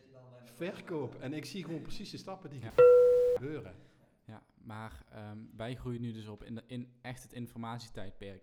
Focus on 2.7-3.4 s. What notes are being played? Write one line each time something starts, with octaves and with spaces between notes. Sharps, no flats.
B4